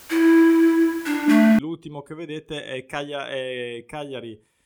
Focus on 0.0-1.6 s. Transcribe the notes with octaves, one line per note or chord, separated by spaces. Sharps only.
E4
D4
A3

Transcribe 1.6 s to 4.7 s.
L'ultimo che vedete è, Caglia- è Cagliari.